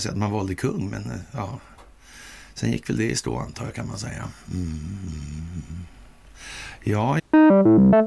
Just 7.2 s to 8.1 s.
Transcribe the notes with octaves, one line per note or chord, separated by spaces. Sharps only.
D#4
G3
A2
C2
A3